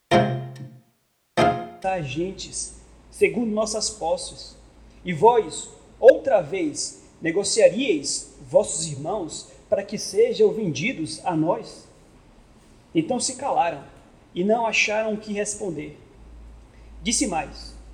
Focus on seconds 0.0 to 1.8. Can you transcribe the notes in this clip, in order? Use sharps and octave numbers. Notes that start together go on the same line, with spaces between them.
C3 G#3 C4 F4 A#4
F3 C4 D#4 G#4 F5